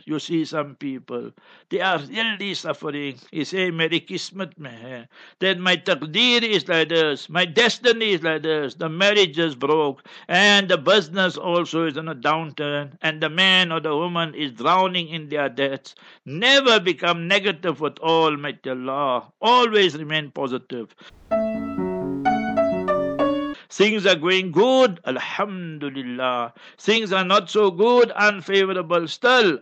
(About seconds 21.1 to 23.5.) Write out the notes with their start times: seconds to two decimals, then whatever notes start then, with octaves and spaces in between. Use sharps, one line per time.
21.31 A3 E5
21.55 F#2
21.78 F#3
22.01 C#3
22.25 A3 F#5
22.48 F#2
22.57 E5
22.72 F#3
22.88 D5
22.96 C#3
23.19 D4 C#5